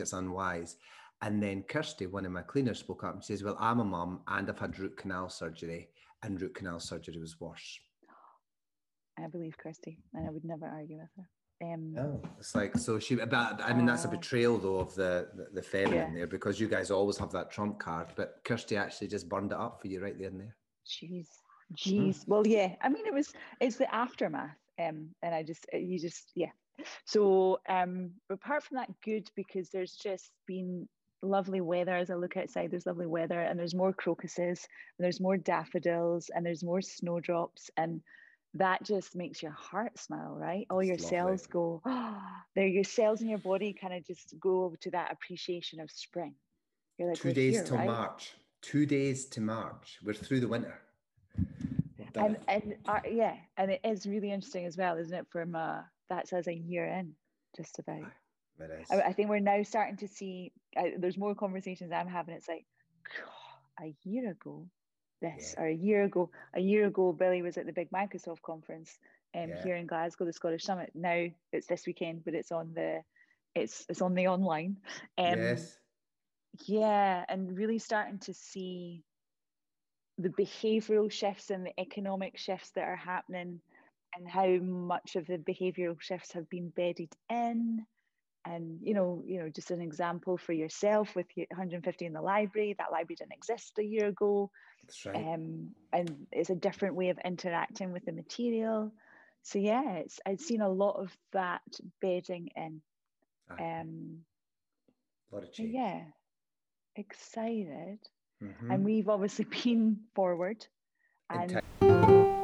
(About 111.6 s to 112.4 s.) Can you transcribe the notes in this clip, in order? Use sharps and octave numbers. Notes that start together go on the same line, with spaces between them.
G4
A2 F3 F4
A4
G4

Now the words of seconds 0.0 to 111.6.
it's unwise. And then Kirsty, one of my cleaners, spoke up and says, Well, I'm a mum and I've had root canal surgery, and root canal surgery was worse. I believe Kirsty, and I would never argue with her. Um, oh, it's like so she. But I mean, that's a uh, betrayal though of the the, the yeah. there because you guys always have that trump card. But Kirsty actually just burned it up for you right there and there. Jeez, jeez. Mm. Well, yeah. I mean, it was it's the aftermath, um, and I just you just yeah. So um, apart from that, good because there's just been lovely weather as I look outside. There's lovely weather, and there's more crocuses, and there's more daffodils, and there's more snowdrops, and that just makes your heart smile, right? All your cells go, oh, there, your cells in your body kind of just go to that appreciation of spring. You're like, two days here, till right? March. Two days to March. We're through the winter. And, and uh, yeah, and it is really interesting as well, isn't it? From uh, that's as a year in, just about. I, I, think we're now starting to see. Uh, there's more conversations I'm having. It's like, a year ago, this yeah. or a year ago a year ago billy was at the big microsoft conference um, yeah. here in glasgow the scottish summit now it's this weekend but it's on the it's it's on the online um, yes yeah and really starting to see the behavioral shifts and the economic shifts that are happening and how much of the behavioral shifts have been bedded in and you know you know just an example for yourself with 150 in the library that library didn't exist a year ago That's right. um, and it's a different way of interacting with the material so yeah it's i've seen a lot of that bedding in ah. um, a lot of change yeah excited mm-hmm. and we've obviously been forward and